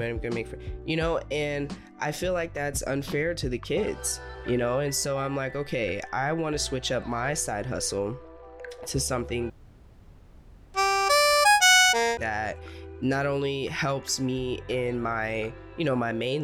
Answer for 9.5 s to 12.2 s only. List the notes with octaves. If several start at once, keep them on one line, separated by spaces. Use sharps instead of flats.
G4
D5
G#5
F#5
A#3